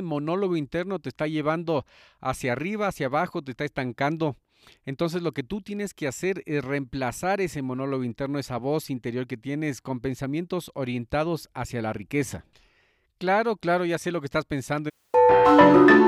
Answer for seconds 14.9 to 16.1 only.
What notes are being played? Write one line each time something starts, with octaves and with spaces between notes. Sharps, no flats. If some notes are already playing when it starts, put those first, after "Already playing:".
B4 A5
B1 G4
D4 F#5 C6 E6
C#3 F#3 D#4 D5 B5
F4 F#4 C#5 D#6
A3 C#4 A4 A6